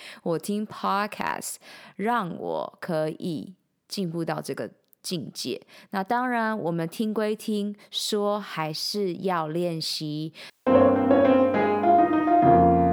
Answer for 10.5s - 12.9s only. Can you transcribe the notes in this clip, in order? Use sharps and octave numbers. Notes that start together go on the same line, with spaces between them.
G2 G3 A#3 C4 C5
C#5
C4 C5
C4 C5
C#4 C#5
C4 C5
G#3 G#4
F4
D#4
D#4
F4
F2 C#3 F3 A#3 F4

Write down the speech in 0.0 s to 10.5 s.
我听 podcast，让我可以进步到这个。境界。那当然，我们听归听，说还是要练习，